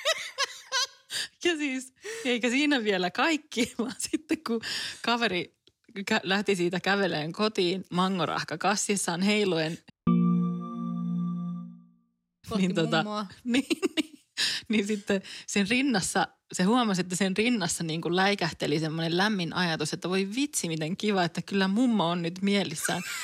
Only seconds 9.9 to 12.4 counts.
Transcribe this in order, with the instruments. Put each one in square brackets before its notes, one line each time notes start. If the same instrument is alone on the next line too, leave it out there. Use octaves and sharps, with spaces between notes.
[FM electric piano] F3 A#3 D6